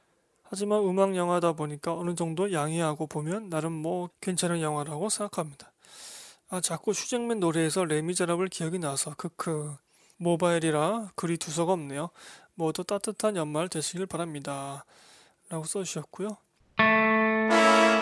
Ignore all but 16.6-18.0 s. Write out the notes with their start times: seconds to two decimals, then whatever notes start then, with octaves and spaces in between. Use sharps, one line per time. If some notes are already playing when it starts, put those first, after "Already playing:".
16.79 A3
17.50 A#3 C#4 E4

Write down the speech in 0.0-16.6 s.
하지만 음악 영화다 보니까 어느 정도 양해하고 보면 나름 뭐 괜찮은 영화라고 생각합니다. 아, 자꾸 슈잭맨 노래에서 레미제라블 기억이 나서 크크. 모바일이라 글이 두서가 없네요. 모두 따뜻한 연말 되시길 바랍니다. 라고 써주셨고요.